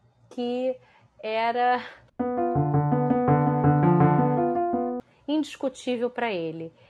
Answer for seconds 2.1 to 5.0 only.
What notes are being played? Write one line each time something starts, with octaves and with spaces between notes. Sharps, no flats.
B3
F4
D3
D3
B3
B3
D3
B3
D3
F3
D3
B3
F4
F4
B3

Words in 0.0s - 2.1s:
que era